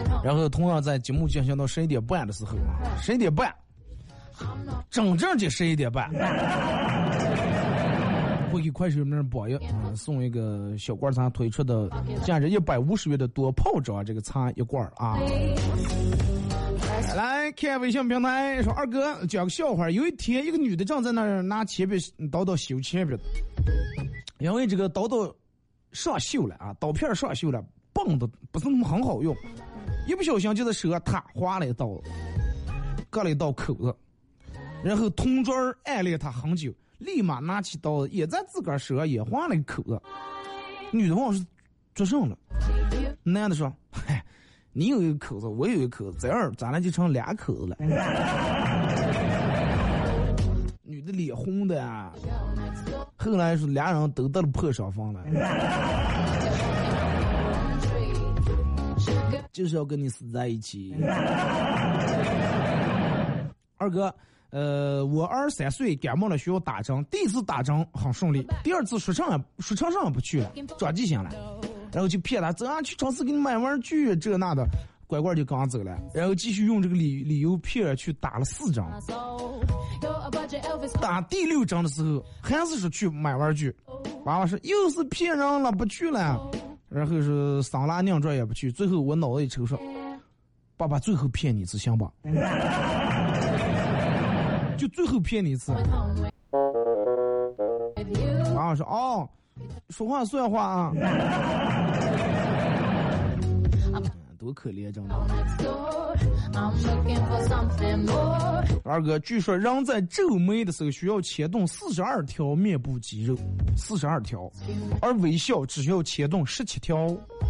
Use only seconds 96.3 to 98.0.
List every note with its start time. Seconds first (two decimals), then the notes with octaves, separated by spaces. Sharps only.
96.53 C#3
96.74 A#2
96.85 A#2
96.95 G#2
97.05 B2
97.16 B2
97.59 G#2
97.68 A#2
97.79 A#2